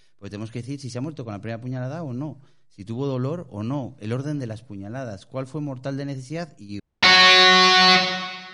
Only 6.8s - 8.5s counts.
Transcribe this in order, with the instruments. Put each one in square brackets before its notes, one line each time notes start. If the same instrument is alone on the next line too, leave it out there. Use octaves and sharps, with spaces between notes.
[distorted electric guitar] F#4 C#5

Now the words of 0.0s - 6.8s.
Porque tenemos que decir si se ha muerto con la primera puñalada o no, si tuvo dolor o no, el orden de las puñaladas, cuál fue mortal de necesidad y,